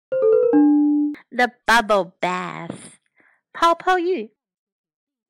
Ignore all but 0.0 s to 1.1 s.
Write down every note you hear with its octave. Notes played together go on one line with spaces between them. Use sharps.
C5
A4
B4
A#4
D4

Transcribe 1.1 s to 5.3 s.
：The Bubble Bath。泡泡浴。